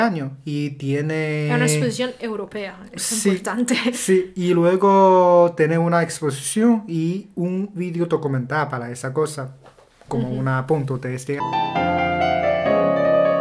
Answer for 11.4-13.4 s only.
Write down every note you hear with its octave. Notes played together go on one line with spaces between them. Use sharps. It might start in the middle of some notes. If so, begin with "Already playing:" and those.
Already playing: C3 E3 A3 A5 B5
G5 A5
F2 D3 F3 F5 G5
F5 G5
E5 F#5
D5 E5
C#3 F3 G#3 B3 C#5 D#5
D5
D#5
D5
C#5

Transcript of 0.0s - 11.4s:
año y tiene... Una exposición europea, es Sí, importante. Sí, y luego tiene una exposición y un video documental para esa cosa, como un punto de este